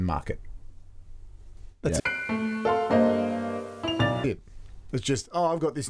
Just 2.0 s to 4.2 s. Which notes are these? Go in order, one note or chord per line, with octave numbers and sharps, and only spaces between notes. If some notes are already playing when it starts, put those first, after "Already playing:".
F#6 C7 D7
A3
A4 F5 C6
G2 A#3 C5 D#5
E4 F7
B1 D5 A6 F7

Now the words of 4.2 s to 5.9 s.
Yeah. it. It's just, oh, I've got this